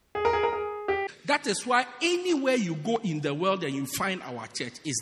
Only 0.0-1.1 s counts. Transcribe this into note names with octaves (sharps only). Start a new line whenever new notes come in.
G#4
A#4
G#4
A#4
G#4
G4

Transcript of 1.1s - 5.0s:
That is why anywhere you go in the world and you find our church is